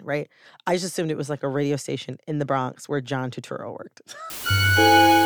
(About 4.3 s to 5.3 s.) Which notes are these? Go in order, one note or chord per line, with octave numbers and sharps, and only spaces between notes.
G2 F6 F#6 C#7
E4 A4 C5 G#5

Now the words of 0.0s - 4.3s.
right? I just assumed it was like a radio station in the Bronx where John Turturro worked.